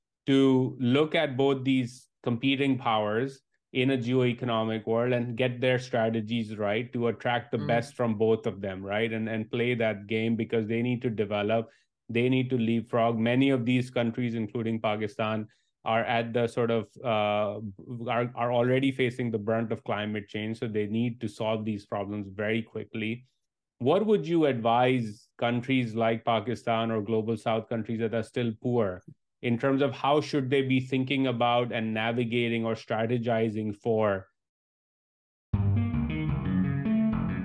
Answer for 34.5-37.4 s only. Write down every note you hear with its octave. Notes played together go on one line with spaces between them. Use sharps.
G2
A#3
C#2
D#3
C2
F#2
C#3
A3
F1
F#2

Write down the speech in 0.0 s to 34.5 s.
to look at both these competing powers in a geo-economic world and get their strategies right to attract the mm. best from both of them right? And and play that game because they need to develop they need to leapfrog. Many of these countries, including Pakistan, are at the sort of uh, are are already facing the brunt of climate change, so they need to solve these problems very quickly. What would you advise countries like Pakistan or global South countries that are still poor in terms of how should they be thinking about and navigating or strategizing for